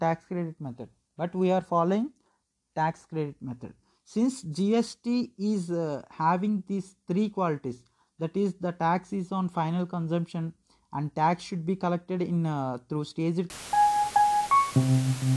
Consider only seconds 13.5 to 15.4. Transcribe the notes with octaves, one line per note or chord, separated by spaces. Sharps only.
G#5
G#5
C#6
C3
C3